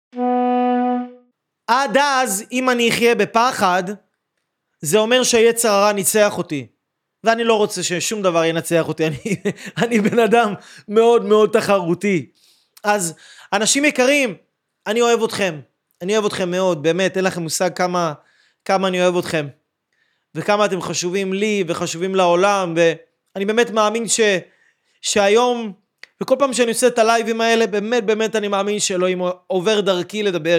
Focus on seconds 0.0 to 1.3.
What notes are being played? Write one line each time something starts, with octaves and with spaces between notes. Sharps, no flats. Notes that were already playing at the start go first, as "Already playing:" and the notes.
B3